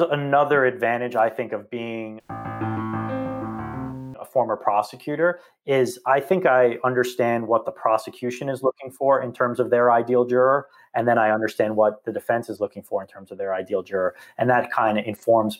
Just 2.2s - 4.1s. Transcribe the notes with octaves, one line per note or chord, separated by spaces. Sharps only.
A1
A1
A2
A2
A1
C4
A1
A2
D2
C3
C3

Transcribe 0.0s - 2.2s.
another advantage I think of being